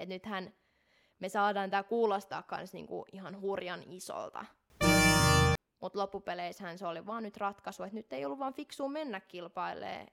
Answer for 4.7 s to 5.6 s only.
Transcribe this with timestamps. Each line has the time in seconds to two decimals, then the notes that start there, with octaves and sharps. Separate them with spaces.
4.81 G#1 D#3 F3 F#3 D5
5.19 E2 C3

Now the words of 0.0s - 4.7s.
Että nythän me saadaan tämä kuulostaa myös niinku ihan hurjan isolta,